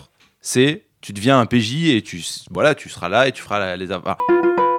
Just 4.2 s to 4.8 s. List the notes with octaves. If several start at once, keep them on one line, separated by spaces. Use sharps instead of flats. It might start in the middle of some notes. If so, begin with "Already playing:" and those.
Already playing: B4
F4
F4
B4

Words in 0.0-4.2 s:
c'est tu deviens un PJ et tu voilà, tu seras là et tu feras les,